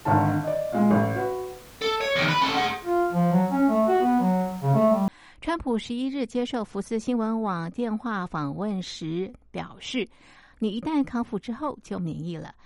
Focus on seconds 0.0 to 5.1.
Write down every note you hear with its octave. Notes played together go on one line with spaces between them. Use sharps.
G#1 D3 D#3 A5
D5 D#5
A#2 G#3
A1
F#4 B4
A4
C#5
E2 D#3
B4
C#4 A4
G#4 F#5
F4
F3
F#3
C#4
A3
F#4
B3
F#3
C#3
A3
G3